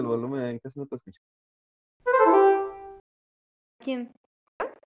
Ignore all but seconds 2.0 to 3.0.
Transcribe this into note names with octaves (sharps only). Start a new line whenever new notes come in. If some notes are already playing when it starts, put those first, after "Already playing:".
B4
C5
A4
E4
G4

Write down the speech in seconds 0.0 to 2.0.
el volumen, casi no te escucho.